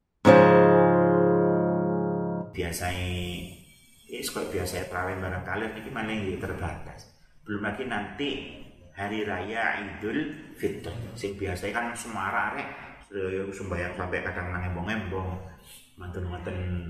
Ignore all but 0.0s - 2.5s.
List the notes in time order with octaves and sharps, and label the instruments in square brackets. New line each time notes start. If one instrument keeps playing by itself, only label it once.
[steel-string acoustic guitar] G#2 C#3 F3 G#3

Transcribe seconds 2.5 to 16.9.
biasa ini kok biasa prawen barang kalian niki mana yang terbatas. Belum lagi nanti hari raya Idul Fitri. Sing biasa kan semara rek sembayang sampai kadang nangembong-embong mantan-mantan